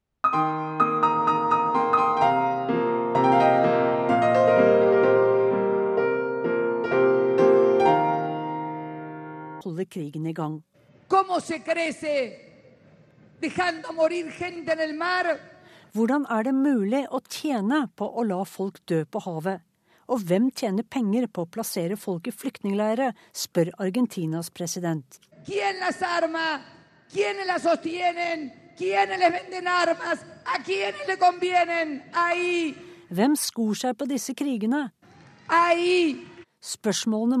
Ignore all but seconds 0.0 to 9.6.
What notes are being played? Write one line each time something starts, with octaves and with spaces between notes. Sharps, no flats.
D#6
D#3 G5 C6
A#3 D#6
A#5 D#6
D#3 A#5 D#6
A#5 D#6
A#3 G5 C6
D#6
G5 C6
G5
C3 F5 A#5
F3 A#3
C3 A#5
G5
F5
D#5 G5
F3 A#3
A#2 F5
D#5
C5
A#4 D#5
G3 A#3
G4
A#4
A#2 G4 C5
G3 A#3
C3 A#4
F3 A#3 A#4
A#4
C3 G4 C5
F3 A#3 G4 C5
G5
D#3 F5 A#5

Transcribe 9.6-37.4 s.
holder krigen i gang. Hvordan er det mulig å tjene på å la folk dø på havet? Og hvem tjener penger på å plassere folk i flyktningleirer, spør Argentinas president. Hvem skor seg på disse krigene? Spørsmålene